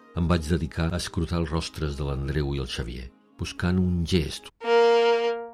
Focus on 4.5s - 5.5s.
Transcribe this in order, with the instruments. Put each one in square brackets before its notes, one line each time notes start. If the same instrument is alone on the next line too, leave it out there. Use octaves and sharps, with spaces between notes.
[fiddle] A#3 A#4